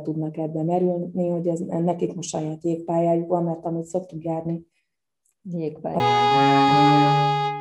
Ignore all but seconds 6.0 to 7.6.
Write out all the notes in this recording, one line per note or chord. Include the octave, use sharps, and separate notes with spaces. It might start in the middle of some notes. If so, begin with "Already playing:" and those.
Already playing: B2 B3 G#4
C#3 C#4
D3 D4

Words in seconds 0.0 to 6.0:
tudnak ebbe merülni, hogy ez, nekik most saját jégpályájuk van, mert amúgy szoktuk járni Jégpályára,